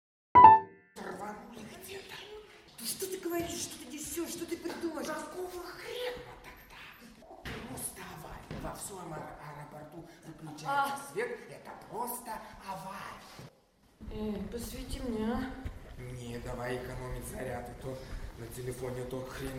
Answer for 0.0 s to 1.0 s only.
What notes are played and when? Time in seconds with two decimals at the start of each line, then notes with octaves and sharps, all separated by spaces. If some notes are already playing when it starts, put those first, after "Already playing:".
0.35 B5
0.44 A5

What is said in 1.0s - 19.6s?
рванули где-то? Ну что ты говоришь, что ты несешь, что ты придумаешь? Какого хрена тогда? Просто авария. Во всем аэ- аэропорту выключается А. свет. Это просто авария. Эй, посвети мне, а? Не, давай экономить заряд, и то на телефоне, то хрен